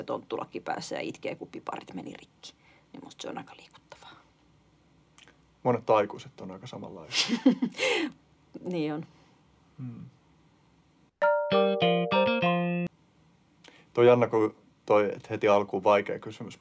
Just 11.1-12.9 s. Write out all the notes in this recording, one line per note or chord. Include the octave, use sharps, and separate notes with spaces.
D5 A#5 F6
G3 G4 A#4 D5 G5 D6
F3 A#4 D5 F5
G3 C5 A#5 D6
A#3
F3 C5 F5 C6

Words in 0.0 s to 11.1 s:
tonttulakki päässä ja itkee, kun piparit meni rikki. Niin musta se on aika liikuttavaa. Monet aikuiset on aika samanlaisia. niin on. Hmm.